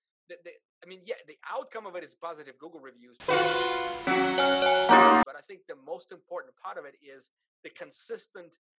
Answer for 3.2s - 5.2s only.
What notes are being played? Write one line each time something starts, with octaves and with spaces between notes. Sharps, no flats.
F4 F#4 B4
F#3 C#4 F#4
C#5 G#5 F6
C#5 G#5
A#3 D#4 F4 G4 C#5 F#5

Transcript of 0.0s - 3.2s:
the, the I mean, yeah, the outcome of it is positive Google reviews.